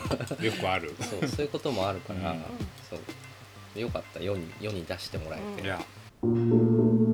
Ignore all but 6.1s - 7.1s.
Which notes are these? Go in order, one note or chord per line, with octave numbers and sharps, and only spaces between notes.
A#2
A3
A3